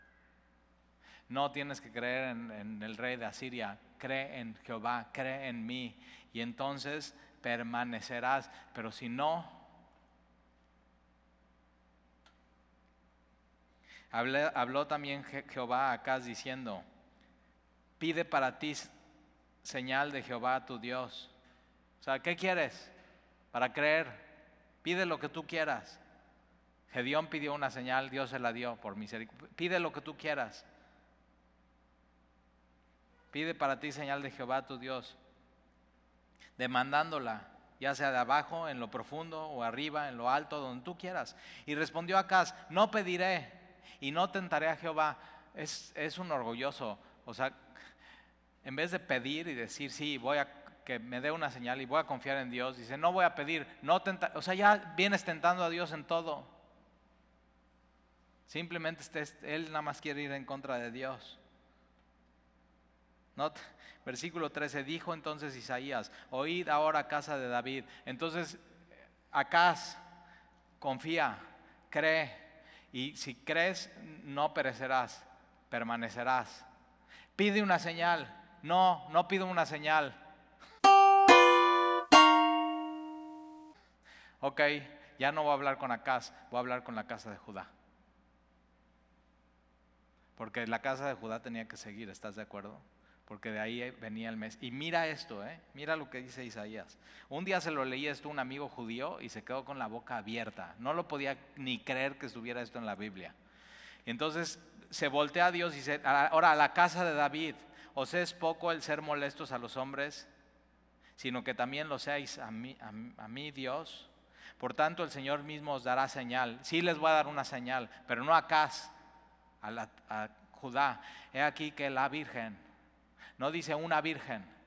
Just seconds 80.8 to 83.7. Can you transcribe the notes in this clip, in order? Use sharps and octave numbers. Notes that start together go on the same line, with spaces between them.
G4
F4 B4 D5
D#4 F5 A#5 C#6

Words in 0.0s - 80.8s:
No tienes que creer en, el rey de Asiria, cree en Jehová, cree en mí, y entonces permanecerás. Pero si no, habló también Jehová a Acaz diciendo, pide para ti señal de Jehová tu Dios. O sea, ¿qué quieres para creer? Pide lo que tú quieras. Gedeón pidió una señal, Dios se la dio por misericordia. Pide lo que tú quieras. Pide para ti señal de Jehová tu Dios, demandándola, ya sea de abajo, en lo profundo, o arriba, en lo alto, donde tú quieras. Y respondió Acaz, no pediré y no tentaré a Jehová. Es, es un orgulloso, o sea, en vez de pedir y decir, sí, voy a que me dé una señal y voy a confiar en Dios, dice, no voy a pedir, no tentar, o sea, ya vienes tentando a Dios en todo. Simplemente este, Él nada más quiere ir en contra de Dios. Versículo 13, dijo entonces Isaías, oíd ahora casa de David. Entonces, Acaz, confía, cree, y si crees, no perecerás, permanecerás. Pide una señal, no, no pido una señal.